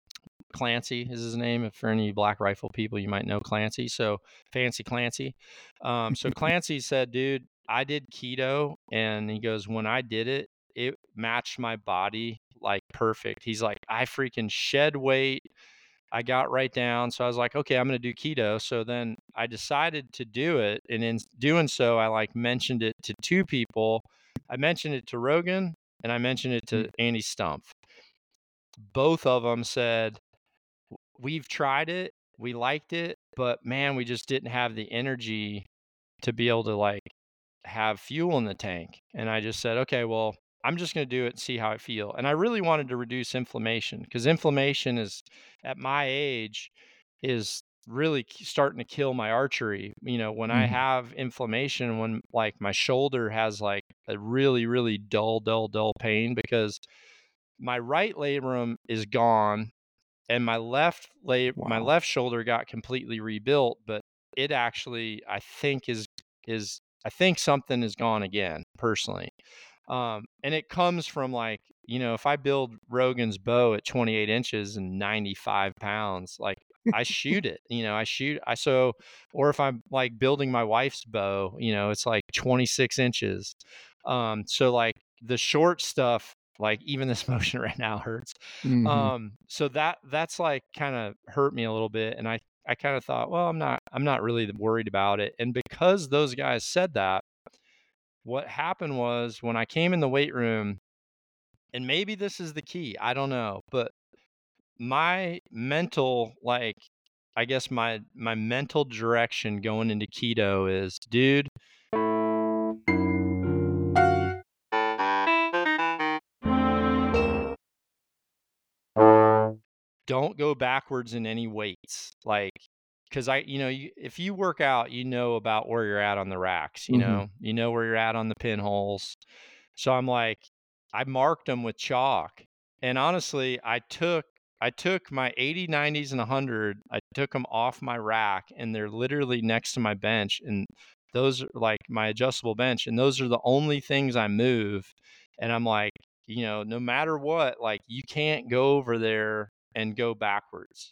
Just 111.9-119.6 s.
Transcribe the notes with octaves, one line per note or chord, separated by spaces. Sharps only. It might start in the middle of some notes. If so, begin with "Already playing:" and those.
A3 E4
F#2 D#4 E4 B5 C7
D3 F4 A#4
F#4 F5 F#5
A2
G2
E4
F3
D#4
E3
D#3
E2 D3 A3 C4
C#2 A#4 E7
A2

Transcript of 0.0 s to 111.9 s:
Clancy is his name. If for any Black Rifle people, you might know Clancy. So fancy Clancy. Um, so Clancy said, dude, I did keto, and he goes, when I did it, it matched my body like perfect. He's like, I freaking shed weight. I got right down. So I was like, okay, I'm going to do keto. So then I decided to do it. And in doing so, I like mentioned it to two people. I mentioned it to Rogan and I mentioned it to mm. Andy Stumpf. Both of them said, we've tried it. We liked it, but man, we just didn't have the energy to be able to like have fuel in the tank. And I just said, okay, well, I'm just going to do it and see how I feel. And I really wanted to reduce inflammation because inflammation is at my age is really starting to kill my archery. You know, when mm-hmm. I have inflammation, when like my shoulder has like a really, really dull, dull, dull pain because my right labrum is gone and my left lab, wow. my left shoulder got completely rebuilt, but it actually I think is is I think something is gone again personally. Um, and it comes from like, you know, if I build Rogan's bow at 28 inches and 95 pounds, like I shoot it, you know, I shoot, I so, or if I'm like building my wife's bow, you know, it's like 26 inches. Um, so like the short stuff, like even this motion right now hurts. Mm-hmm. Um, so that, that's like kind of hurt me a little bit. And I, I kind of thought, well, I'm not, I'm not really worried about it. And because those guys said that, what happened was when I came in the weight room, and maybe this is the key, I don't know, but my mental, like, I guess my my mental direction going into keto is, dude,